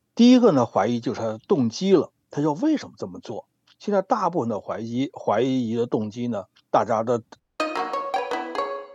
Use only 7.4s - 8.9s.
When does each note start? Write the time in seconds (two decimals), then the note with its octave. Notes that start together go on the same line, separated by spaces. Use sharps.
7.60 D#4 F4 D#5
7.75 F#3 A#3 F#4
7.93 C#5
8.14 B4 C#5 G5
8.31 B3 E4
8.55 G#4 C#5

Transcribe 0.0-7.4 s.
第一个呢怀疑就是他的动机了。他要为什么这么做？现在大部分的怀疑怀疑的动机呢，大家的